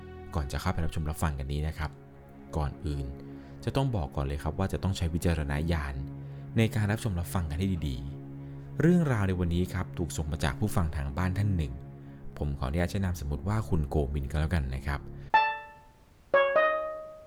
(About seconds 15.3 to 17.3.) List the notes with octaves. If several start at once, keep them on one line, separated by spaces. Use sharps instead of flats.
A5
C#5
D#5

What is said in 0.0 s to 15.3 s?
ก่อนจะเข้าไปรับชมรับฟังกันนี้นะครับก่อนอื่นจะต้องบอกก่อนเลยครับว่าจะต้องใช้วิจารณญาณในการรับชมรับฟังกันให้ดีๆ เรื่องราวในวันนี้ครับถูกส่งมาจากผู้ฟังทางบ้านท่านหนึ่งผมขออนุญาตใช้นามสมมติว่าคุณโกมินก็แล้วกันนะครับ